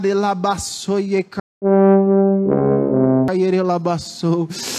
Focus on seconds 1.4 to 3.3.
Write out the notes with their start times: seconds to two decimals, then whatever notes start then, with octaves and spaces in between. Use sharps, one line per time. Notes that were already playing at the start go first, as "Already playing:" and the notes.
1.63 G3
2.07 G3
2.46 C#2
2.89 C3